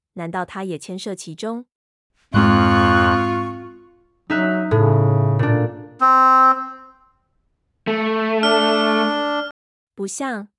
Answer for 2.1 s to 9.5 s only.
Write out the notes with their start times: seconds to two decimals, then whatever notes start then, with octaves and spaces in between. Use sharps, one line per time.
2.34 F2 G#2 G#3 C4 F4 C#6 F#6
4.30 F#3 D#4 E5 F#6
4.71 A2 C#3
5.39 A#2 D4
6.01 C4
7.87 A3
8.43 D4 F6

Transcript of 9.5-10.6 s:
不像。